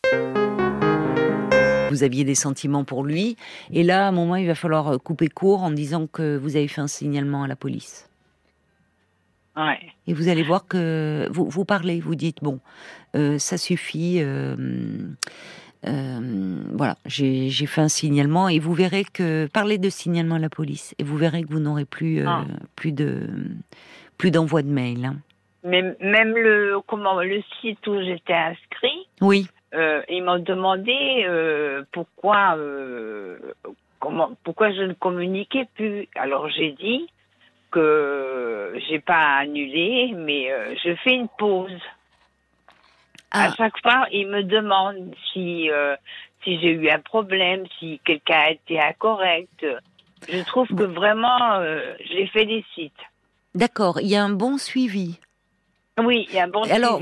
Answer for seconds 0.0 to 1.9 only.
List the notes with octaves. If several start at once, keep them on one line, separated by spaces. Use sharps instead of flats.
C5
C3 A#4
G#3 G#4
C#2 F#4
D#3 G#4
C3
A#4
G#3
C#2 C5